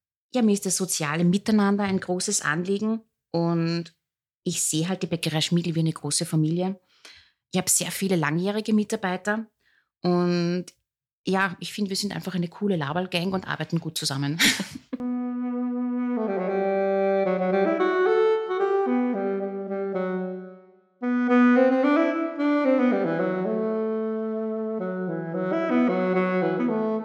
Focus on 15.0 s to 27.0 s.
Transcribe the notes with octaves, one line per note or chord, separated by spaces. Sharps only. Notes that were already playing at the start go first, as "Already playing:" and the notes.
Already playing: B3
A3
G3
F#3
G3
F#3
F#3
G3
E4
F#4
A4
F#4
G4
B3
G3
G3
G3
F#3
B3
B3
C4
C4
D4
E4
D4
C4
B3
G3
E3
F#3
A3
F#3
E3
F#3
E4
B3
F#3
F#3
E3
B3
A3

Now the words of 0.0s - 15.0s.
ja, mir ist das soziale Miteinander ein großes Anliegen. Und ich sehe halt die Bäckerei Schmiedel wie eine große Familie. Ich habe sehr viele langjährige Mitarbeiter und ja, ich finde, wir sind einfach eine coole Laberl-Gang und arbeiten gut zusammen.